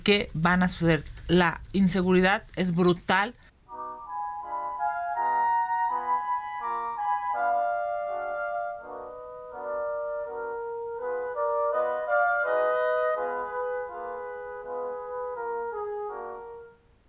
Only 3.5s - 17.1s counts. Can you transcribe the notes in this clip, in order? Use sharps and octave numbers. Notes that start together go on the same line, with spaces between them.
B3 D#4 F#4 A#5 D6
G#5 B5
G#3 D4 F4 G#5 B5
F5 G#5
G#3 B3 F4 F#5 A#5
B3 F4 G#5 B5
A#3 F4 A#5 D6
G#5 B5
B3 D4 F4 D5 F5
G#3 D4 F#4
A#3 D4 F#4 B4 D#5
B3 D4 F#4 A#4 D5
B3 D4 F#4 A#4
B3 F4 G#4 B4
A#4 D5
B3 F4 B4 D#5
D5 F5
G#3 D#4 F#4 B4 D#5
G#3 B3 F4 G#4 B4
A#3 F4 G#4 B4
G#3 B3 F4 G#4 B4
A#3 F4 A#4
G#4
A#3 D4 F#4 A#4